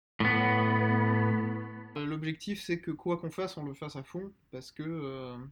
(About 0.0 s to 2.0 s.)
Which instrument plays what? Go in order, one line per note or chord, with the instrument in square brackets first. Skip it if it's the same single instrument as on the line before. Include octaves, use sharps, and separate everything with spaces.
[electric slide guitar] A2 B3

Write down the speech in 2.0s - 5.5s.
Euh, l'objectif, c'est que quoi qu'on fasse, on le fasse à fond, parce que euh,